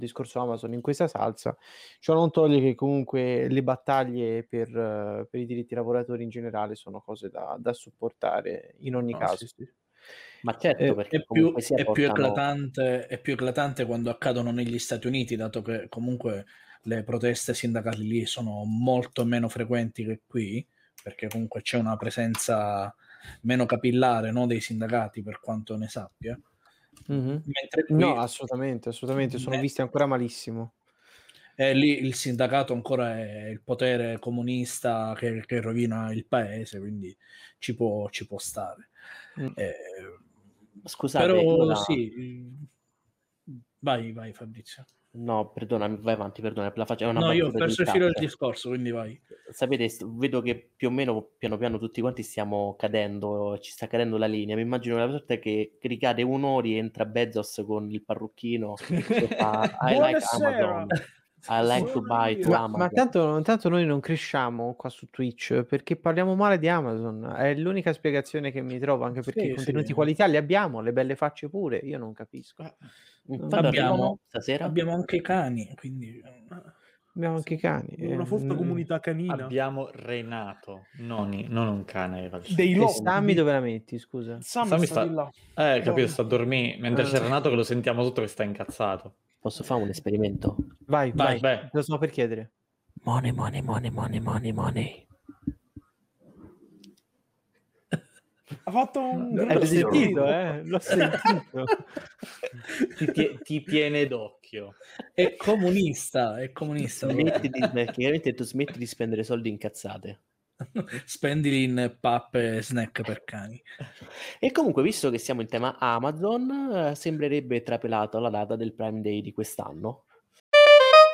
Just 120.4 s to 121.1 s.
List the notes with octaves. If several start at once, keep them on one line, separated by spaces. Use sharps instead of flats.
D5
D5
C5
D#5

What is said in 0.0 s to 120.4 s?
discorso Amazon in questa salsa, ciò non toglie che comunque le battaglie per, eh, per i diritti lavoratori in generale sono cose da, da supportare in ogni Ah, caso. sì, sì. Ma certo, Eh, perché è più, è, più eclatante, è più eclatante quando accadono negli Stati Uniti, dato che comunque le proteste sindacali lì sono molto meno frequenti che qui, perché comunque c'è una presenza meno capillare no, dei sindacati, per quanto ne sappia. Mhm. Mentre qui No, assolutamente, assolutamente, sono Beh. visti ancora malissimo. eh, lì il sindacato ancora è il potere comunista che, che rovina il paese, quindi ci può, ci può stare. Mm. Eh, Scusate, però la- sì, vai, vai Fabrizio. No, perdonami, vai avanti, perdona, la faccio, No, io ho perso il filo del irritante. discorso, quindi vai. Sapete, vedo che più o meno piano piano tutti quanti stiamo cadendo, ci sta cadendo la linea. Mi immagino una sorta che ricade uno, rientra Bezos con il parrucchino e fa I like. Amazon. I like to buy to Ma, Amazon. ma tanto, tanto noi non cresciamo qua su Twitch perché parliamo male di Amazon. È l'unica spiegazione che mi trovo, anche perché Sì, i contenuti sì. qualità li abbiamo, le belle facce pure. Io non capisco. Quando Abbiamo- arrivano stasera? Abbiamo anche i cani, quindi Abbiamo anche i cani. Una eh, forte mm. comunità canina. Abbiamo Renato, non, non un cane. Dei E lobby. Sammy dove la metti, scusa? Sammy Sammy sta sta- di là. Eh, capito, sta a dormire. Mentre Eh. c'è Renato che lo sentiamo sotto che sta incazzato. Posso fare un esperimento? Vai, vai, Vai, vai. lo sto per chiedere. Money, money, money, money, money, money. Ha fatto un... Eh, L'ho sentito, eh? L'ho sentito. Ti, ti tiene d'occhio. è comunista, è comunista. Smetti di, chiaramente tu smetti di spendere soldi in cazzate. Spendili in pappe e snack per cani. E comunque, visto che siamo in tema Amazon, eh, sembrerebbe trapelato la data del Prime Day di quest'anno,